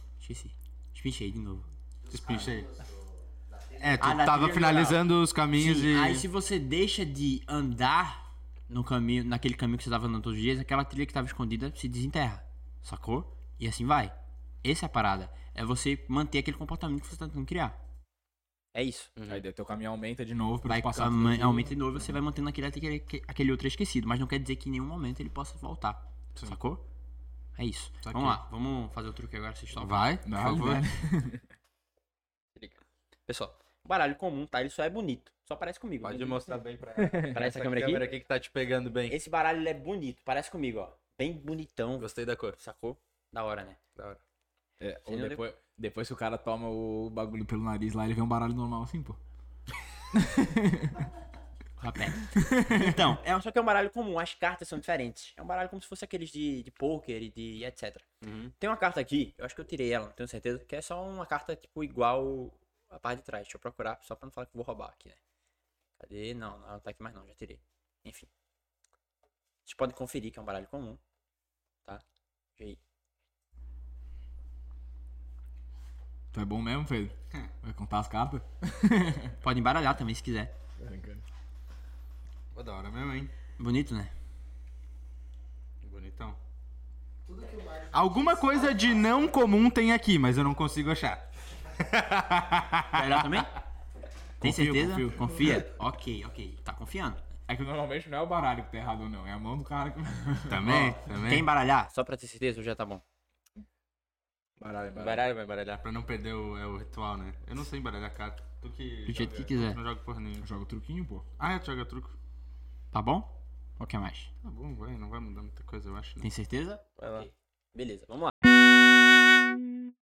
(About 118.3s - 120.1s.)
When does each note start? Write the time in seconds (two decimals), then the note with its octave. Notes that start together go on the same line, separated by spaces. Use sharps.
118.44 B3 F#4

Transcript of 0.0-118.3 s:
Esqueci. Espinchei de novo. Espincha aí. É, tu Ah, tava finalizando os caminhos Sim, e. aí se você deixa de andar no caminho, naquele caminho que você tava andando todos os dias, aquela trilha que tava escondida se desenterra. Sacou? E assim vai. Essa é a parada. É você manter aquele comportamento que você tá tentando criar. É isso. Aí daí teu caminho aumenta de novo pra Vai passar aumenta de novo, você vai mantendo aquele, aquele, aquele outro esquecido. Mas não quer dizer que em nenhum momento ele possa voltar. Sacou? É isso. Saquei. Vamos lá, vamos fazer o truque agora, vocês estão. Vai, por Dá, favor. Pessoal, baralho comum, tá? Ele só é bonito. Só parece comigo. Pode mostrar bem pra Parece a câmera aqui? câmera aqui que tá te pegando bem. Esse baralho ele é bonito, parece comigo, ó. Bem bonitão. Gostei da cor. Sacou? Da hora, né? Da hora. É, não depois, depois que o cara toma o bagulho pelo nariz lá, ele vê um baralho normal assim, pô. Rapé. Então, é, só que é um baralho comum, as cartas são diferentes. É um baralho como se fosse aqueles de, de poker e de etc. Uhum. Tem uma carta aqui, eu acho que eu tirei ela, não tenho certeza, que é só uma carta, tipo, igual a parte de trás. Deixa eu procurar, só pra não falar que eu vou roubar aqui, né? Cadê? Não, ela não tá aqui mais não, já tirei. Enfim. Vocês podem conferir que é um baralho comum. Tá? E aí? Tu é bom mesmo, Pedro? Vai contar as cartas? Pode embaralhar também, se quiser. Pô, da hora mesmo, hein? Bonito, né? Bonitão. Alguma coisa de não comum tem aqui, mas eu não consigo achar. Olhar também? Tem Confio, certeza? confio. Confia? ok, ok. Tá confiando. É que normalmente não é o baralho que tá errado ou não, é a mão do cara que. Também? Também? embaralhar? Só pra ter certeza já tá bom? Baralho, baralho. Baralho, vai baralhar. Pra não perder o, é o ritual, né? Eu não sei embaralhar carta. Tu que. Do jeito que tu quiser. Não joga porra nenhuma. Eu jogo truquinho, pô. Ah, é, tu joga truco. Tá bom? Ou quer mais? Tá bom, vai. Não vai mudar muita coisa, eu acho. Né? Tem certeza? Vai lá. Ok. Beleza, vamos lá.